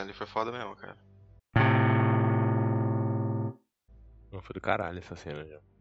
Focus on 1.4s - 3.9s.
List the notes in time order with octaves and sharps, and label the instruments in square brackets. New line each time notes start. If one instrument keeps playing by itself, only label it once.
[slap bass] A2 C3